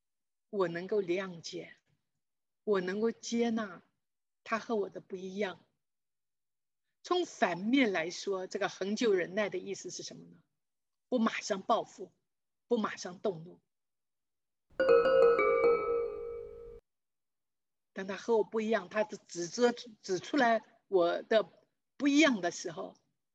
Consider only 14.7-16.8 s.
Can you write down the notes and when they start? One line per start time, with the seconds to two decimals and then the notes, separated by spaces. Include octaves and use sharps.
14.80 C5
14.89 A#4
15.05 C5
15.22 A#4
15.39 G#4
15.64 A#4